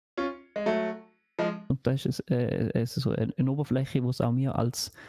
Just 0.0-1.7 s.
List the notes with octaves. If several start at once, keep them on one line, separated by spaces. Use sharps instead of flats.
C#4 F4
G#3
F#3 A3
F3 G#3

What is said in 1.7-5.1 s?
und da ist es, äh, es so eine, Oberfläche, wo es auch mir als